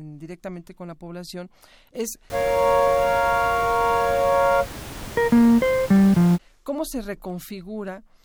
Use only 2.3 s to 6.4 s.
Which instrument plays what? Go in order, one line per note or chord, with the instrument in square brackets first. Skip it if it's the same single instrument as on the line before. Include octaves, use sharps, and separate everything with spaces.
[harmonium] A#4 C#5 F5
[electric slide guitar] A#4
A#3
C5
G3
F3